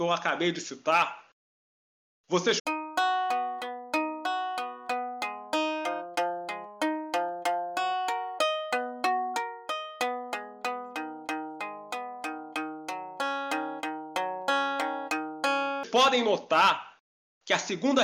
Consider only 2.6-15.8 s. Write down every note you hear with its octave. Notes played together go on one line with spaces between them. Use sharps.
D#4
F#4
B3
B3
D#4
F#4
B3
B3
G#3
D#4
F3
F3
G#3
D#4
F3
F3
F#4
A#4
D#5
B3
F#4
A#4
D#5
B3
G#3
B3
D#3
D#3
G#3
B3
D#3
D#3
F#3
C#4
D#3
D#3
F#3
C#4
D#3
D#3
C#4